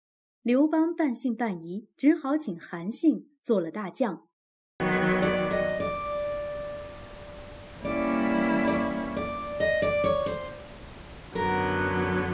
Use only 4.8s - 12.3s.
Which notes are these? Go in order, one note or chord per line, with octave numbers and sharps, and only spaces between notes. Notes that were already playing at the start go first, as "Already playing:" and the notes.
Already playing: D#3 F#3 B3
C#5
D5
D#5
D5
E3 G3 A#3 C#4 E4 D5
D5
C#5
D5
D#5
D5
C#5
C5
F#2 D3 F#3 B3 A#4